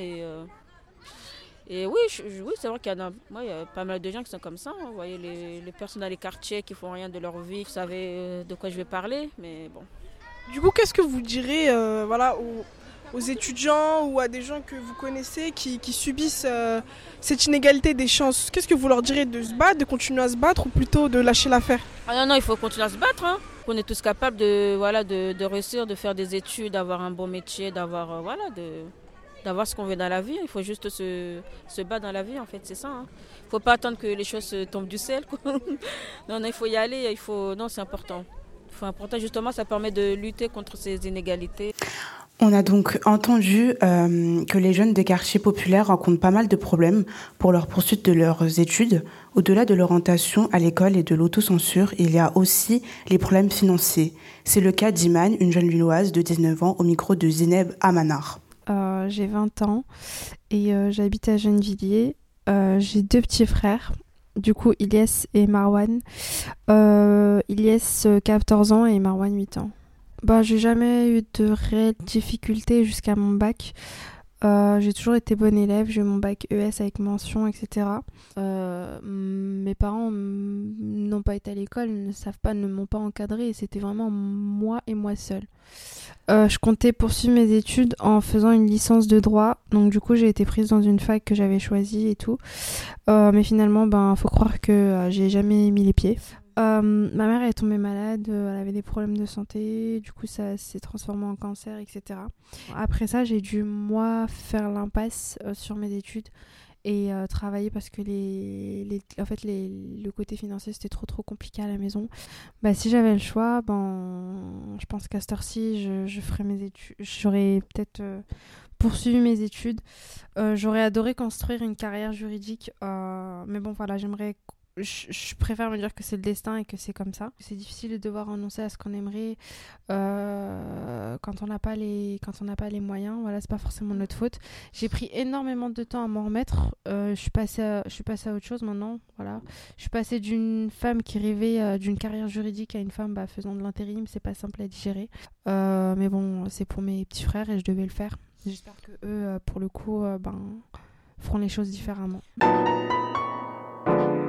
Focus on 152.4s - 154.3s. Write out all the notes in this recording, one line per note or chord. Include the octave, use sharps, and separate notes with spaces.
A#2 F#3 B3 D#4 A5
A#5
B5
C#6
D3 F3 G#3 B3 D4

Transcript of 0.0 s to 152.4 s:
Et, euh, et oui, oui c'est vrai qu'il y, y a pas mal de gens qui sont comme ça. Hein. Vous voyez, les, les, personnes dans les quartiers qui font rien de leur vie, vous savez de quoi je vais parler. Mais bon. Du coup, qu'est-ce que vous direz voilà, aux, étudiants ou à des gens que vous connaissez qui, subissent cette inégalité des chances Qu'est-ce que vous leur direz de se battre, de continuer à se battre ou plutôt de lâcher l'affaire? Ah non, non, il faut continuer à se battre. Hein. On est tous capables de, voilà, de, réussir, de faire des études, d'avoir un bon métier, d'avoir euh, voilà, d'avoir ce qu'on veut dans la vie. Il faut juste se, se battre dans la vie, en fait, c'est ça. Il hein. ne faut pas attendre que les choses tombent du ciel. Quoi. non, non, il faut y aller. Il faut... Non, c'est important. C'est important, justement, ça permet de lutter contre ces inégalités. On a donc entendu euh, que les jeunes des quartiers populaires rencontrent pas mal de problèmes pour leur poursuite de leurs études. Au-delà de l'orientation à l'école et de l'autocensure, il y a aussi les problèmes financiers. C'est le cas d'Iman, une jeune lilloise de 19 ans, au micro de Zineb Amanar. Euh, j'ai 20 ans et euh, j'habite à Gennevilliers. J'ai deux petits frères, du coup Ilyes et Marwan. Ilyes 14 ans et Marwan 8 ans. Bah, j'ai jamais eu de réelles difficultés jusqu'à mon bac. Euh, j'ai toujours été bonne élève, j'ai eu mon bac ES avec mention, etc. Euh, mes parents n'ont pas été à l'école, ne savent pas, ne m'ont pas encadré, c'était vraiment moi et moi seule. Euh, je comptais poursuivre mes études en faisant une licence de droit, donc du coup j'ai été prise dans une fac que j'avais choisie et tout. mais finalement, ben faut croire que j'ai jamais mis les pieds. Euh, ma mère est tombée malade, euh, elle avait des problèmes de santé, du coup ça s'est transformé en cancer, etc. Après ça, j'ai dû moi faire l'impasse euh, sur mes études et travailler parce que les, les en fait les, le côté financier c'était trop trop compliqué à la maison. Bah si j'avais le choix, ben je pense qu'à cette heure-ci je, je ferais mes études, j'aurais peut-être poursuivi mes études. j'aurais adoré construire une carrière juridique, mais bon voilà j'aimerais je, préfère me dire que c'est le destin et que c'est comme ça. C'est difficile de devoir renoncer à ce qu'on aimerait euh, quand on n'a pas les quand on n'a pas les moyens. Voilà, c'est pas forcément notre faute. J'ai pris énormément de temps à m'en remettre. Euh, je suis passée à, je suis passée à autre chose maintenant. Voilà, je suis passée d'une femme qui rêvait euh, d'une carrière juridique à une femme bah, faisant de l'intérim. C'est pas simple à digérer. mais bon, c'est pour mes petits frères et je devais le faire. J'espère que eux, pour le coup, ben feront les choses différemment.